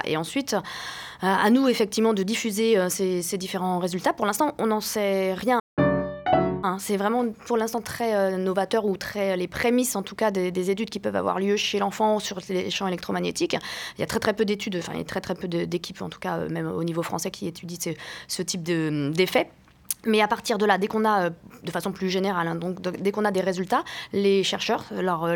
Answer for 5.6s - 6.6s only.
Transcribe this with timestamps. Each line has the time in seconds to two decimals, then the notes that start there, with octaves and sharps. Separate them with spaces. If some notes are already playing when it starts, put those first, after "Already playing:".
5.78 D2 C#3 F#3 D5
6.26 F#5
6.32 D2 C#3 F#3 E5